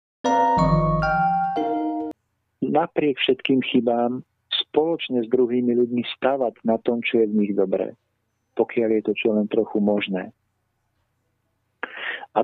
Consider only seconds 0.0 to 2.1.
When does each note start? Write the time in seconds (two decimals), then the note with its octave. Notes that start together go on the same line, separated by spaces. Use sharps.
0.24 C4 B4 D5 F5 A#5
0.57 G1 D#3 F3 D#5 C#6
1.02 G5 F6
1.56 D#4 A#4 F5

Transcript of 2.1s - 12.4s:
napriek všetkým chybám spoločne s druhými ľuďmi stavať na tom, čo je v nich dobré, pokiaľ je to čo len trochu možné. A